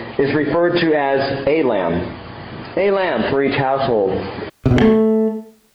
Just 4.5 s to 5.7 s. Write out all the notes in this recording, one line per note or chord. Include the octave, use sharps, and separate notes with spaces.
C3
B2
D3
A3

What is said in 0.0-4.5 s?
is referred to as a lamb. A lamb for each household.